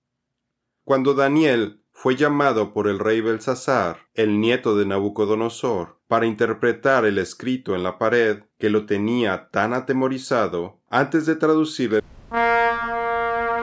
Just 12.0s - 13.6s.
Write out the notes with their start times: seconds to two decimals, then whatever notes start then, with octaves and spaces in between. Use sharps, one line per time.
12.33 A#3
12.83 A#3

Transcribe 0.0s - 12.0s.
Cuando Daniel fue llamado por el rey Belsasar, el nieto de Nabucodonosor, para interpretar el escrito en la pared que lo tenía tan atemorizado, antes de traducirle